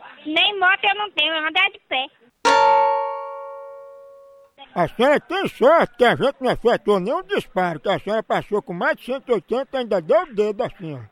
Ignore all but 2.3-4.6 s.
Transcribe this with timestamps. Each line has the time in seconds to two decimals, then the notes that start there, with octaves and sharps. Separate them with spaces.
2.45 A#4 C#5 A5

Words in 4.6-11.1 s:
A senhora tem sorte que a gente não efetuou nenhum disparo, que a senhora passou com mais de 180 e ainda deu o dedo assim, ó.